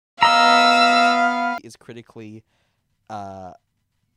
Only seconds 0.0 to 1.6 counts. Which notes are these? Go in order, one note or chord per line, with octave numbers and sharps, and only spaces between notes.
B3 D#5 F5 A#5 E6